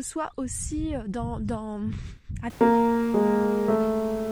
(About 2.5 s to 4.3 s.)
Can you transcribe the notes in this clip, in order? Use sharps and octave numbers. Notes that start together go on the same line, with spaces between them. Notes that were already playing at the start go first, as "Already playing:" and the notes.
A#3
G#3
A3